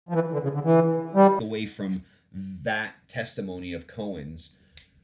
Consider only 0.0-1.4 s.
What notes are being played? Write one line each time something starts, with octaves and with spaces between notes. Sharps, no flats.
F3
E3
D3
C#3
D3
E3
G3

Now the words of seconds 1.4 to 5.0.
away from that testimony of Cohen's